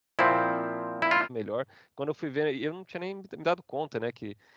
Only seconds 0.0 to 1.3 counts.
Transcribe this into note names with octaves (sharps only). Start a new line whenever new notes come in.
A#2 F3 C4 E4
E4
F4